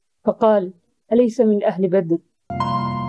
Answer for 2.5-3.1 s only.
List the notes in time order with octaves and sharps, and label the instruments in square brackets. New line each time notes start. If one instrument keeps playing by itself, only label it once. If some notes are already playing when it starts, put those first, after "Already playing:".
Already playing: [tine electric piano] F2 C3 G3 A#3 F4 [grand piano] F5
[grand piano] C6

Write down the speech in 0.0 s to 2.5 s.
فقال أليس من أهل بدر؟